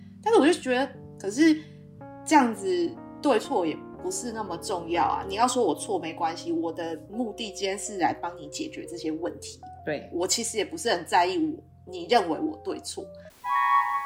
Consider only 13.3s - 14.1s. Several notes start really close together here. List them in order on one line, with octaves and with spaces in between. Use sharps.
B5 G#5 C#6 A#5